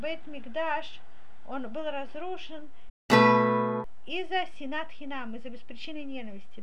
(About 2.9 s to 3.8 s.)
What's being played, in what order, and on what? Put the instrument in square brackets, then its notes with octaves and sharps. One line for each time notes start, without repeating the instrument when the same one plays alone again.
[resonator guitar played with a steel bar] B2 A3 B4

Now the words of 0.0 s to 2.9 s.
Бейт Мигдаш, он был разрушен